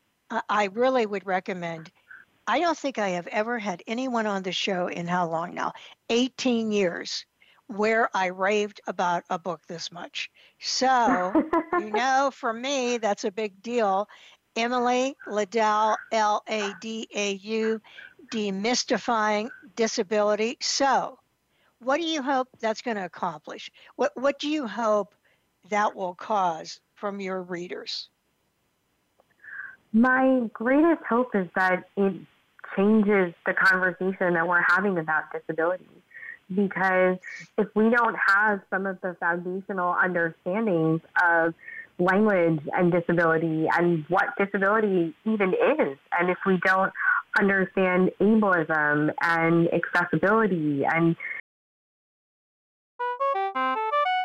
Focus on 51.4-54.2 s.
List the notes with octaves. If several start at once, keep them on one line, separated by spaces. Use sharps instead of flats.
B4
C#5
G4
C4
A4
D5
F#5